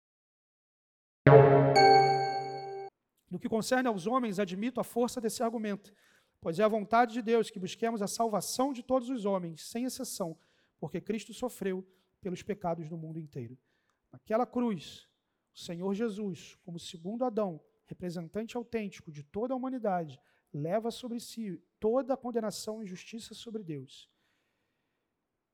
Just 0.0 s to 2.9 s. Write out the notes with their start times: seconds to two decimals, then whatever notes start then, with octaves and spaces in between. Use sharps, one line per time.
1.27 C#3 A4 D#5
1.76 G4 C#7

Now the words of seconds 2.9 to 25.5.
No que concerne aos homens, admito a força desse argumento, pois é a vontade de Deus que busquemos a salvação de todos os homens, sem exceção, porque Cristo sofreu pelos pecados do mundo inteiro. Naquela cruz, o Senhor Jesus, como segundo Adão, representante autêntico de toda a humanidade, leva sobre si toda a condenação e justiça sobre Deus.